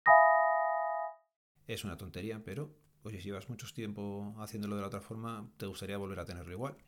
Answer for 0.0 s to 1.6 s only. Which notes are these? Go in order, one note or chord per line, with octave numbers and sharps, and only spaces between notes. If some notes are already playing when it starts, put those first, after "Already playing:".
E5 F5 G#5 B5 D#6 A#6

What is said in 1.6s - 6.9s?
Es una tontería, pero oye, si llevas mucho tiempo haciéndolo de la otra forma, te gustaría volver a tenerlo igual.